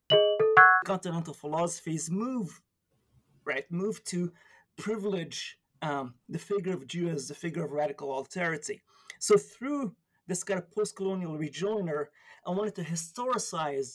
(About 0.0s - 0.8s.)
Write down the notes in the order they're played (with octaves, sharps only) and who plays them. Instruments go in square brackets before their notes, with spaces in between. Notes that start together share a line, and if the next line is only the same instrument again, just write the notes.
[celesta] G#4 D#5 F#7
A4
F#5 C#6 E6 F#6 G#6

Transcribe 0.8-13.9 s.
continental philosophy's move, right? Move to privilege um, the figure of Jew as the figure of radical alterity. So through this kind of post-colonial rejoinder, I wanted to historicize